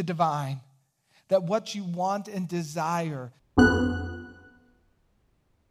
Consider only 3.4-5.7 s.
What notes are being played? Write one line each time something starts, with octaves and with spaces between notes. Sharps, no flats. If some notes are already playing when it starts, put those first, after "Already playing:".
G1 F2 B3 F#6